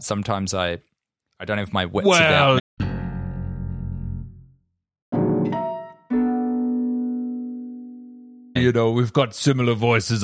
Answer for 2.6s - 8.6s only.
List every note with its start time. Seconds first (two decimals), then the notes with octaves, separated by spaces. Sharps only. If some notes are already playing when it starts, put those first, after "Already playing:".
2.80 F1 F#2
5.12 A#2 D3 D#3 F3 F#3 G#3
5.52 E5 A#5
6.10 B3 D4 F#4 A4